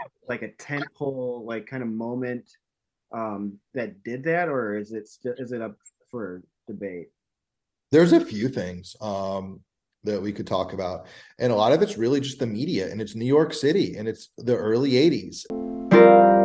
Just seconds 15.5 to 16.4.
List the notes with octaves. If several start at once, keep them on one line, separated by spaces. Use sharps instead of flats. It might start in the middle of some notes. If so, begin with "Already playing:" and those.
Already playing: A3 C4 F4
G3 C4 F4 A#4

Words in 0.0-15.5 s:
like a tentpole like kind of moment um, that did that, or is it still is it up for debate? There's a few things um, that we could talk about, and a lot of it's really just the media, and it's New York City, and it's the early '80s.